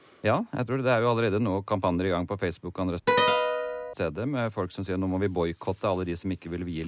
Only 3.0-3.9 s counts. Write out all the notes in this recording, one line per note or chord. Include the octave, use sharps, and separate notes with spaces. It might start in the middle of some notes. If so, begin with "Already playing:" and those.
B4
D#5
F5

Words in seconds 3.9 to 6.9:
steder med folk som sier nå må vi boikotte alle de som ikke vil vie